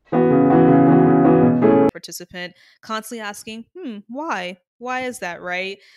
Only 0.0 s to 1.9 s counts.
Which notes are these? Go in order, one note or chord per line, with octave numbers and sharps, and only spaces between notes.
E3 B3 F#4
C#3
E3 B3 F#4
C#3
E3 B3 F#4
C#3
E3 B3 F#4
B2
A3 C#4 E4 G#4